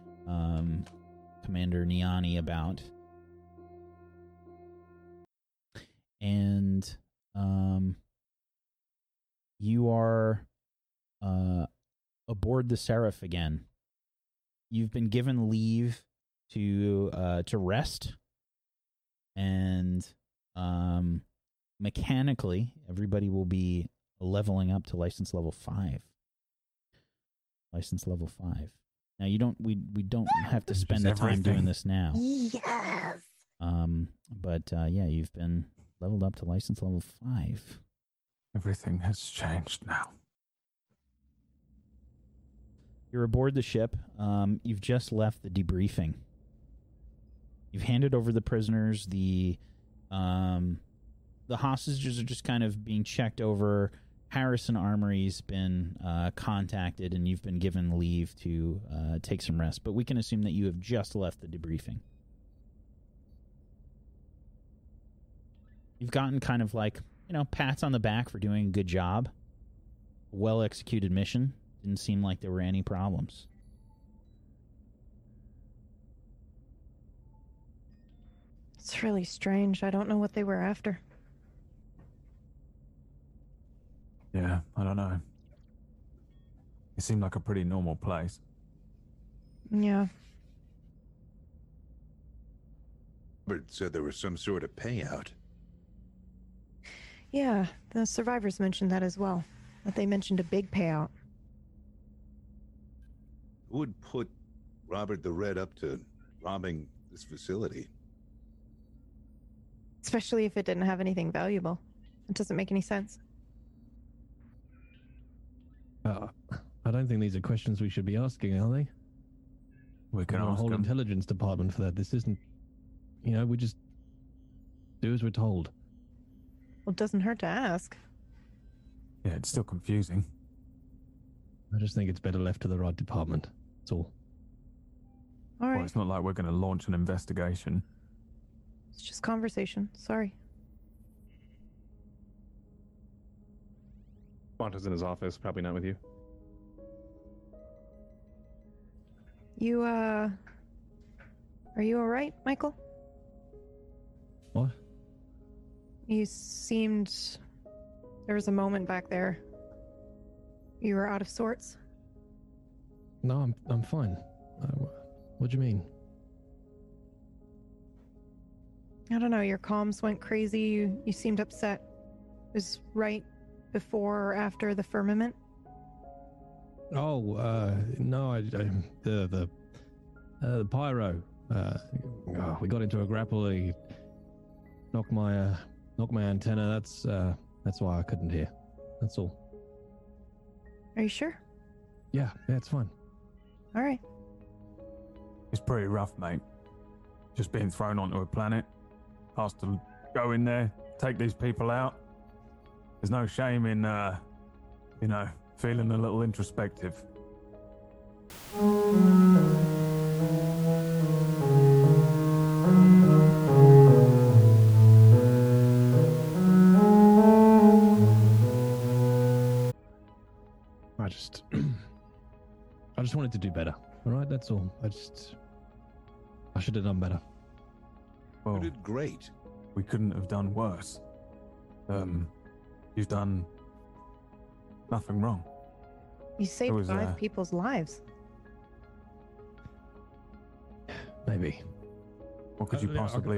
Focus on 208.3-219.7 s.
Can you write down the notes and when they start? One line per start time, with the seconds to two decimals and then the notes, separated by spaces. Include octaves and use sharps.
208.55 G#3
208.95 F#3
209.37 D#3
210.19 E3
210.59 E3
211.00 D#3
211.41 C#3
211.84 D#3
212.66 F#3
213.06 D#3
213.48 C#3
213.88 B2
214.30 A2
214.71 A2
215.12 B2
215.95 D#3
216.36 F#3
216.76 G#3
217.18 A3
217.58 G#3
217.99 A2
218.42 B2
218.83 B2